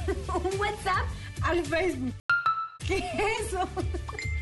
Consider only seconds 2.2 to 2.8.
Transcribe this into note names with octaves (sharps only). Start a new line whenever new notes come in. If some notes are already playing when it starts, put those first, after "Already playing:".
F6
E6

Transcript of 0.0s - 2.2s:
un WhatsApp al Facebook.